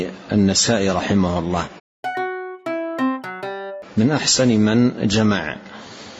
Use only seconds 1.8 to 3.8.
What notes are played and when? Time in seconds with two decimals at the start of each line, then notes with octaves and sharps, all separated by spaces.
2.04 F#5
2.17 F#4
2.66 E4
2.98 C4
3.24 F#3
3.43 G3